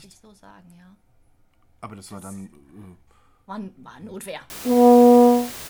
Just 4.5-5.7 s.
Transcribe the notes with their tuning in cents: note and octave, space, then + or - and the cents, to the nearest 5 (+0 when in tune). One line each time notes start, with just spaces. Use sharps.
B3 -30